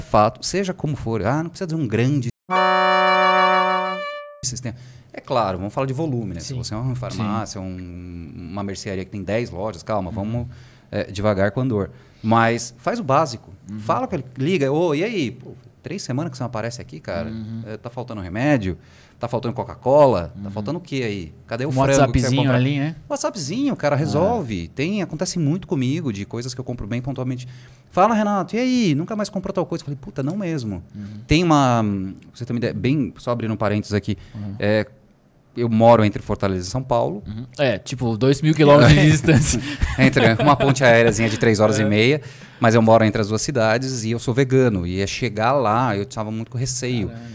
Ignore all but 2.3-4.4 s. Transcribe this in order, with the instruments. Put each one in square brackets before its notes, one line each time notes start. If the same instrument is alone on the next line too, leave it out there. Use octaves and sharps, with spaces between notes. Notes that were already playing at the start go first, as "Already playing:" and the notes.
[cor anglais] F#3 [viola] D5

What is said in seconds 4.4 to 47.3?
sistema. É claro, vamos falar de volume, né? Se Sim. você é uma farmácia, um- uma mercearia que tem 10 lojas, calma, vamos é, devagar com andor. Mas faz o básico. Fala com ele, liga, ô, e aí? Pô, três semanas que você não aparece aqui, cara. É, tá faltando remédio, tá faltando Coca-Cola, tá faltando o que aí? Cadê o Um frango WhatsAppzinho ali, né? WhatsAppzinho, cara, resolve. Tem, acontece muito comigo de coisas que eu compro bem pontualmente. Fala, Renato, e aí? Nunca mais comprou tal coisa? Eu falei, puta, não mesmo. Tem uma. hum, Você ideia, bem, só abrindo um parênteses aqui. É, eu moro entre Fortaleza e São Paulo. É, tipo, dois mil quilômetros de distância. Entre uma ponte aéreazinha de três horas e meia, mas eu moro entre as duas cidades e eu sou vegano. E é chegar lá, eu estava muito com receio